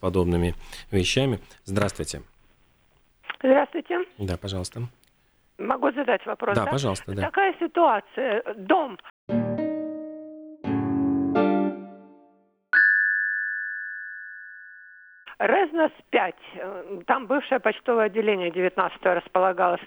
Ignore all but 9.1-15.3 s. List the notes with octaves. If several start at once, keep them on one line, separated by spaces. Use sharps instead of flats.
D#2 A#2 G3
D#4
F#2 A2 C#3
G3 D4 F4 G4 A4 F5
F#6 G#6 A6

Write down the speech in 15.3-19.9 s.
Резнос 5, э, там бывшее почтовое отделение 19 располагалось.